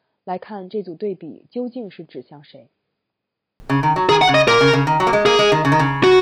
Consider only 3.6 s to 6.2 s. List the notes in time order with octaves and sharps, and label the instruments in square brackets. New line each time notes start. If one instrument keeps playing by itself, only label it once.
[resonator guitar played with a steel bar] C#3
D#3
F#3
[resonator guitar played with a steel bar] D#3 [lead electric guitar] G#4
[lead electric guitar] F#5
[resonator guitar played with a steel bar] C#3
[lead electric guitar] D#5
[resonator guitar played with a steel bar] A#2 [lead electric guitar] A#4
[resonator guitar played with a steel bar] C#3
C#3
D#3
F#3
A#3
G#3
[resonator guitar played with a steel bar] A#3 [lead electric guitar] G#4
[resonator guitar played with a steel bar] G#3
D#3
C#3
D#3
C#3
[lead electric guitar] F#4